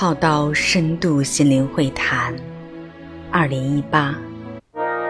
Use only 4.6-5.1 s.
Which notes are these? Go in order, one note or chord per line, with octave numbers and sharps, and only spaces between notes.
A#2 F3 A#3 D#4 A#4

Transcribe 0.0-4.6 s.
好到深度心灵会谈，二零一八